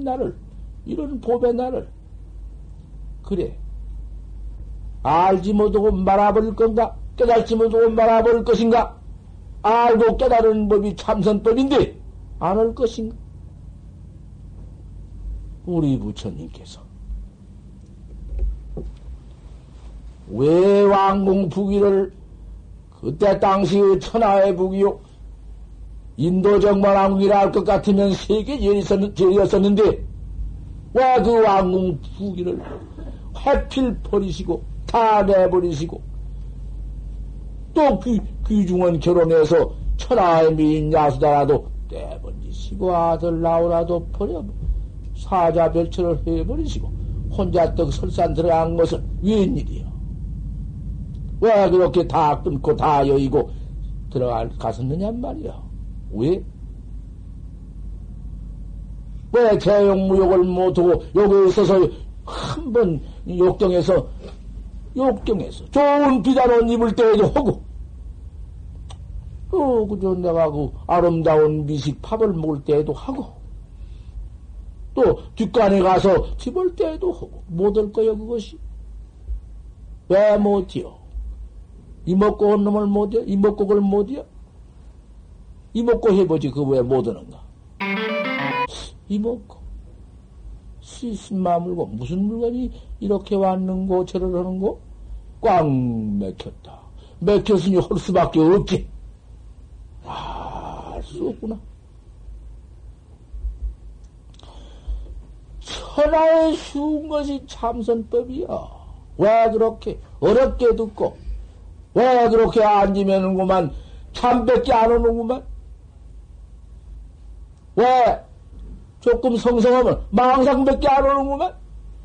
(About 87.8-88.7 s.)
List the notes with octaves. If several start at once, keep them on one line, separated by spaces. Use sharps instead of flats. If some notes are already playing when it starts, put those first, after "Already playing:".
G3
A3
D5
C4
C#3
B4